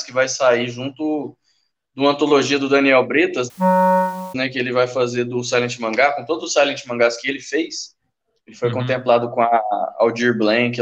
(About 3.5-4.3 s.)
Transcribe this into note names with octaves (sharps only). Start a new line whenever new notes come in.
F#3